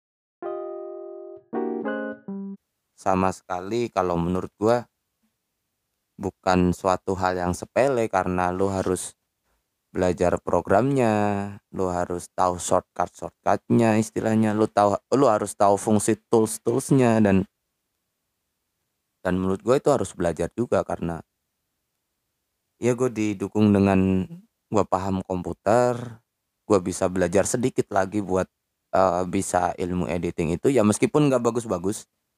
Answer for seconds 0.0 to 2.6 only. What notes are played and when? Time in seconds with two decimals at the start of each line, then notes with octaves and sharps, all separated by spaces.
0.42 F4 G4 D#5
1.53 A#3 D4 E4 F#4 G4 A#4
1.83 A3 C#4 G#4 C5 D#5 F#6
2.28 G3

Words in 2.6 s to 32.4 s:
sama sekali kalau menurut gue bukan suatu hal yang sepele karena lo harus belajar programnya, lo harus tahu shortcut shortcutnya istilahnya, lo tahu lo harus tahu fungsi tools toolsnya dan dan menurut gue itu harus belajar juga karena ya gue didukung dengan gue paham komputer gue bisa belajar sedikit lagi buat uh, bisa ilmu editing itu ya meskipun nggak bagus-bagus